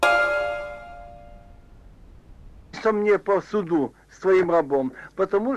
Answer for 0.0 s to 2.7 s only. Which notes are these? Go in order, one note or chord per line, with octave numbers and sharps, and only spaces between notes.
G#4 D5 F5